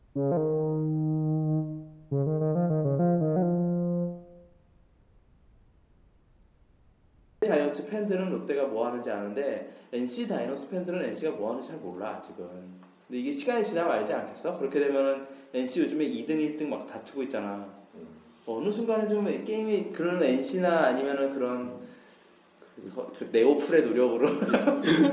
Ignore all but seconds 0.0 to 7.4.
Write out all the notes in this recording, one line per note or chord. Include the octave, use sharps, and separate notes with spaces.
C#3
F3
D#3
C#3
D#3
D#3
F3
D#3
C#3
F3
D#3
F#3
F3